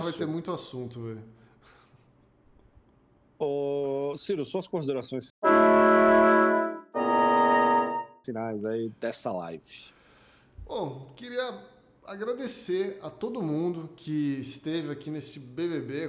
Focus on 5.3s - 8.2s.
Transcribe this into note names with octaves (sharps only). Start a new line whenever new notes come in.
F#3 G#3 A3 D4 E4
C#2 A#2 B3 E4 D#5 A#5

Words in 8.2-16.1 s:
finais aí dessa live. Bom, queria agradecer a todo mundo que esteve aqui nesse BBB